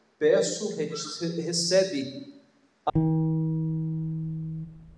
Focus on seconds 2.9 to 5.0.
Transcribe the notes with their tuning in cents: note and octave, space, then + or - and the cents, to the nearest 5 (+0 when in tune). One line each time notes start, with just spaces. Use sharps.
D#3 +45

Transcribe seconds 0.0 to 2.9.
Peço, recebe